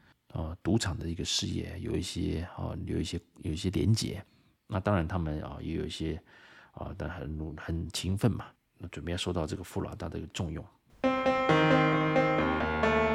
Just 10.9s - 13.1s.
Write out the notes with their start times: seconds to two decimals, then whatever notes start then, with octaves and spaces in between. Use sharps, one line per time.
11.04 C4
11.26 C4
11.49 D#3
11.71 C4
11.93 D#3
12.16 C4
12.38 D#2
12.60 D#2
12.83 A3